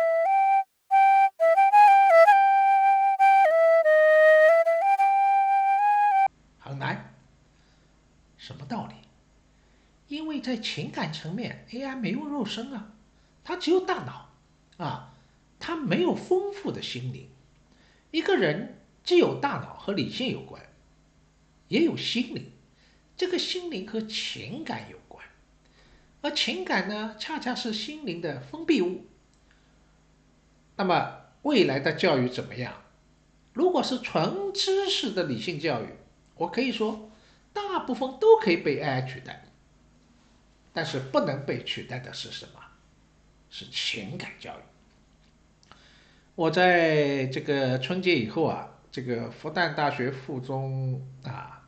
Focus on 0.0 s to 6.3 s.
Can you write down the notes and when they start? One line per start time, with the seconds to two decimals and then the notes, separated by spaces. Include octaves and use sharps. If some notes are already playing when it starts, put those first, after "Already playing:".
Already playing: E5
0.26 G5
0.91 G5
1.40 E5
1.56 G5
1.72 G#5
1.88 G5
2.10 E5
2.26 G#5
2.32 G5
3.19 G5
3.45 D#5
3.51 E5
3.84 D#5
4.49 E5
4.66 E5
4.82 G5
4.98 G5
5.79 G#5
6.11 G5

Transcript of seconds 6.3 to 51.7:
很难。什么道理？因为在情感层面，AI 没有肉身啊，它只有大脑啊，它没有丰富的心灵。一个人既有大脑和理性有关，也有心灵。这个心灵和情感有关，而情感呢，恰恰是心灵的封闭物。那么未来的教育怎么样？如果是纯知识的理性教育，我可以说，大部分都可以被 AI 取代。但是不能被取代的是什么？是情感教育。我在这个春节以后啊，这个复旦大学附中啊。